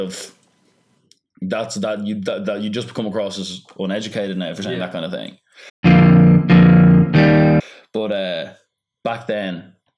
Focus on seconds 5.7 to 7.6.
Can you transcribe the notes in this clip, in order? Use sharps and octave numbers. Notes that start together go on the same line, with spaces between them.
F2 D3 F3 A#3 F4
F2 D3 F3 A#3
D#2 D#3 G3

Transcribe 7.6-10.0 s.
But uh, back then,